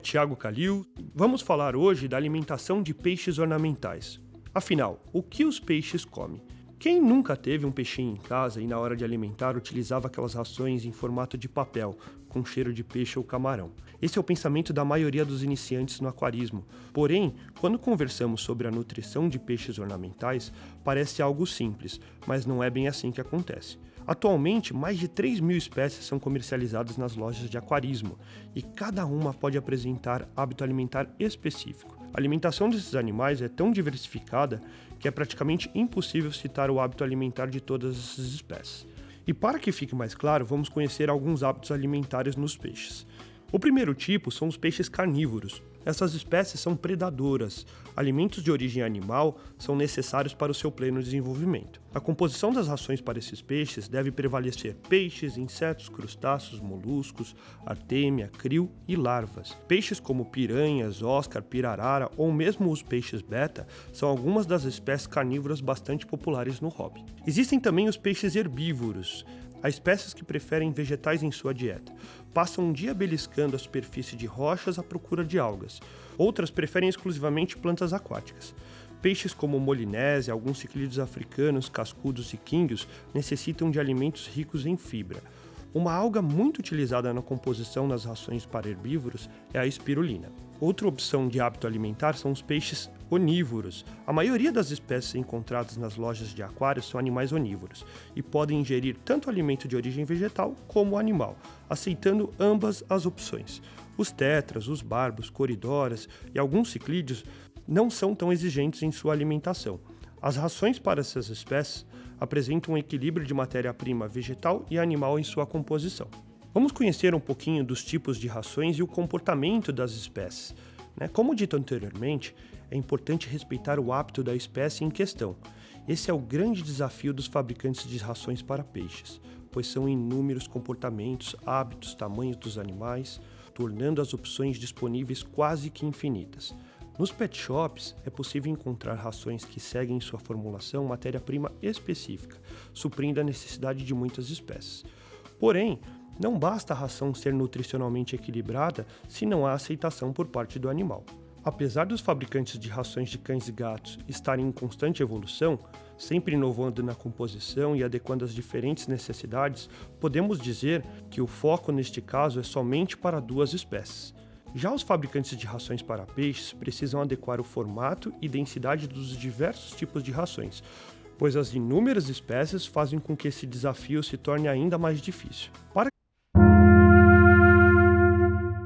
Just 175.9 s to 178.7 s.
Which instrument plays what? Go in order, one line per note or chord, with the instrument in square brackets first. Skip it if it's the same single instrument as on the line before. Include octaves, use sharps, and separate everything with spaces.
[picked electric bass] F2 G#2 [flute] F4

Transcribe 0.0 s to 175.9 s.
Tiago Calil. Vamos falar hoje da alimentação de peixes ornamentais. Afinal, o que os peixes comem? Quem nunca teve um peixinho em casa e na hora de alimentar utilizava aquelas rações em formato de papel, com cheiro de peixe ou camarão? Esse é o pensamento da maioria dos iniciantes no aquarismo. Porém, quando conversamos sobre a nutrição de peixes ornamentais, parece algo simples, mas não é bem assim que acontece. Atualmente, mais de 3 mil espécies são comercializadas nas lojas de aquarismo e cada uma pode apresentar hábito alimentar específico. A alimentação desses animais é tão diversificada que é praticamente impossível citar o hábito alimentar de todas essas espécies. E para que fique mais claro, vamos conhecer alguns hábitos alimentares nos peixes. O primeiro tipo são os peixes carnívoros. Essas espécies são predadoras. Alimentos de origem animal são necessários para o seu pleno desenvolvimento. A composição das rações para esses peixes deve prevalecer peixes, insetos, crustáceos, moluscos, artêmia, krill e larvas. Peixes como piranhas, oscar, pirarara ou mesmo os peixes beta são algumas das espécies carnívoras bastante populares no hobby. Existem também os peixes herbívoros. Há espécies que preferem vegetais em sua dieta. Passam um dia beliscando a superfície de rochas à procura de algas. Outras preferem exclusivamente plantas aquáticas. Peixes como molinésia, alguns ciclídeos africanos, cascudos e quinguios necessitam de alimentos ricos em fibra. Uma alga muito utilizada na composição das rações para herbívoros é a espirulina. Outra opção de hábito alimentar são os peixes onívoros. A maioria das espécies encontradas nas lojas de aquários são animais onívoros e podem ingerir tanto alimento de origem vegetal como animal, aceitando ambas as opções. Os tetras, os barbos, coridoras e alguns ciclídeos não são tão exigentes em sua alimentação. As rações para essas espécies apresentam um equilíbrio de matéria-prima vegetal e animal em sua composição. Vamos conhecer um pouquinho dos tipos de rações e o comportamento das espécies. Né? Como dito anteriormente, é importante respeitar o hábito da espécie em questão. Esse é o grande desafio dos fabricantes de rações para peixes, pois são inúmeros comportamentos, hábitos, tamanhos dos animais, tornando as opções disponíveis quase que infinitas. Nos pet shops é possível encontrar rações que seguem em sua formulação matéria-prima específica, suprindo a necessidade de muitas espécies. Porém, não basta a ração ser nutricionalmente equilibrada se não há aceitação por parte do animal. Apesar dos fabricantes de rações de cães e gatos estarem em constante evolução, sempre inovando na composição e adequando às diferentes necessidades, podemos dizer que o foco neste caso é somente para duas espécies. Já os fabricantes de rações para peixes precisam adequar o formato e densidade dos diversos tipos de rações, pois as inúmeras espécies fazem com que esse desafio se torne ainda mais difícil. Para